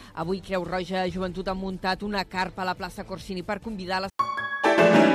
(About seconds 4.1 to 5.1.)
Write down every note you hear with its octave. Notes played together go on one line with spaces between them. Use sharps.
C#6
G#6
E4 G4 A4 D5
E3 F3 G#3 A3 D5 E7
E3 F#3 G3 C#4 D#4 E4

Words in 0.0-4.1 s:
Avui Creu Roja Joventut ha muntat una carpa a la plaça Corsini per convidar la